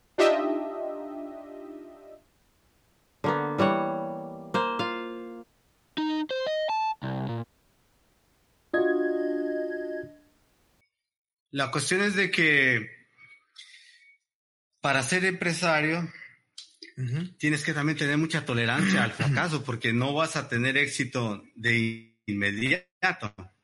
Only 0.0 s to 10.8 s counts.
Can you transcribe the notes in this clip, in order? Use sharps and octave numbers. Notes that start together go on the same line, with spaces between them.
D4 D#4 F4 G4 D#5 E5
D3 A#3 B3
E3 G3 C#5 F#5
A#3 C5
F4 F5
D#4
C5
D#5
A5
C2
A#2
D4 F4 F#4 D#5 G#6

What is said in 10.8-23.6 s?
la cuestión es de que para ser empresario tienes que también tener mucha tolerancia al fracaso porque no vas a tener éxito de inmediato.